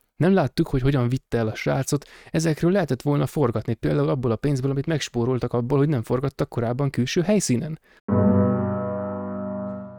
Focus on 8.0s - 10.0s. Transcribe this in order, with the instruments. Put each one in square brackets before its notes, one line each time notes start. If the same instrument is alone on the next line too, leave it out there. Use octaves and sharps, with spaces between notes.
[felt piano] G2 B2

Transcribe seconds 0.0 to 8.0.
Nem láttuk, hogy hogyan vitte el a srácot, ezekről lehetett volna forgatni, például abból a pénzből, amit megspóroltak abból, hogy nem forgattak korábban külső helyszínen.